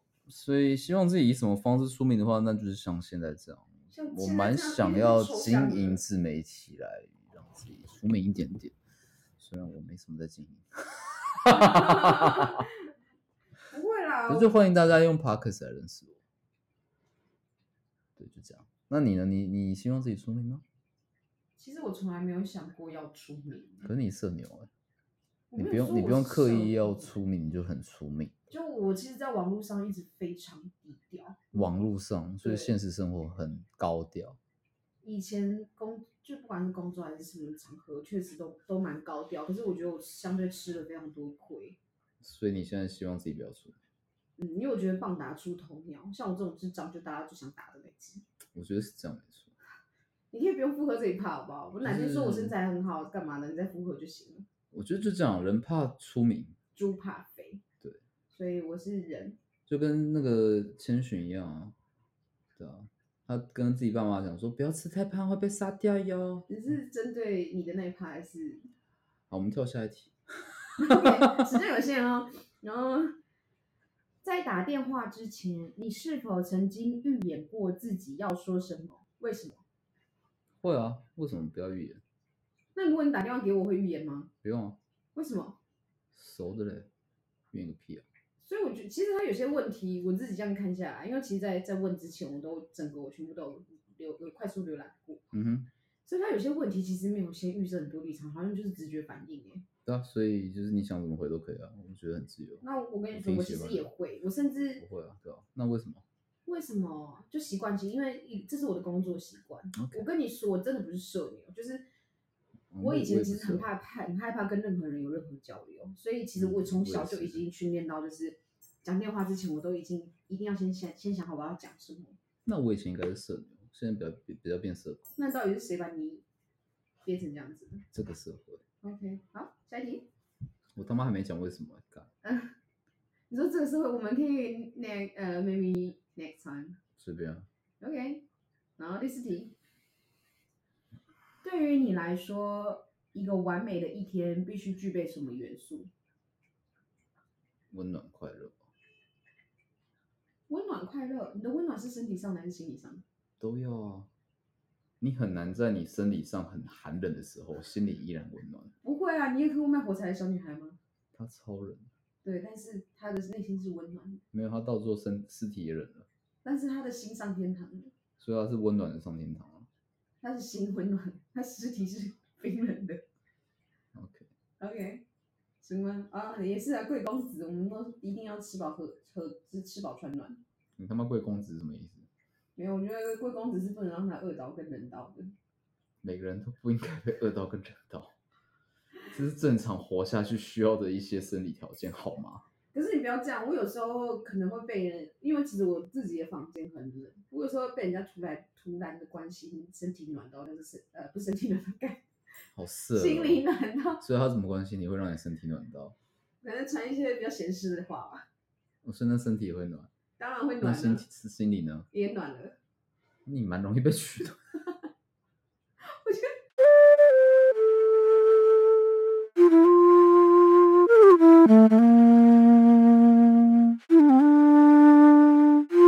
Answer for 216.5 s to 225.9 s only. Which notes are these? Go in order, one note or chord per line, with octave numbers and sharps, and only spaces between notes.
C5
D5
D5
C5
A4
F4
E4
F4
A#4
A4
G4
F4
E4
A3
A3
A#3
E4
D4
C4
D4
F4